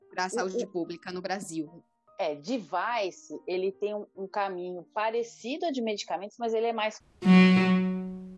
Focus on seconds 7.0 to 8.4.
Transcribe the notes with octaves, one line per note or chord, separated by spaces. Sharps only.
F#3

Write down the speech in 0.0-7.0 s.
para a saúde o, pública no Brasil. É, device, ele tem um, um, caminho parecido a de medicamentos, mas ele é mais